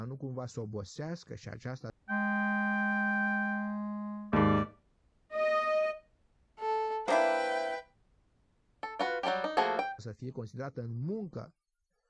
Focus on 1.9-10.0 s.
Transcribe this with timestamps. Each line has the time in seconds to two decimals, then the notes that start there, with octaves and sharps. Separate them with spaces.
2.09 G#3 G5
4.33 D#2 G#2 D5
5.35 D#5
6.60 A4
7.08 A#3 D4 E4 B4 C5 E5 G5
8.83 A4
8.99 F4 F#4 B4
9.23 F#3 G3 A3 A#3 G4
9.44 D#4
9.57 F3 A3 A#3 F#4 G#4
9.79 G5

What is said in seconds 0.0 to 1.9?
nu cumva să obosească și aceasta